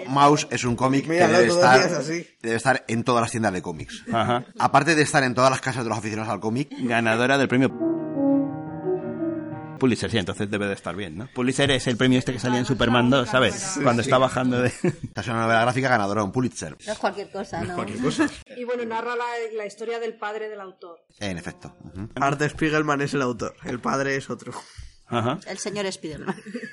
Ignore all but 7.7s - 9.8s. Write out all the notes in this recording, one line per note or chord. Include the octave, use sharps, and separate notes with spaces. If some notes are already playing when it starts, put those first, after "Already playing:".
Already playing: B2 D#3 A#3
D#4 E4
D#4
D#3 C#4
D#3
D#3
E2
D#4 F#4
A#2
D#4 E4
D#4
D#3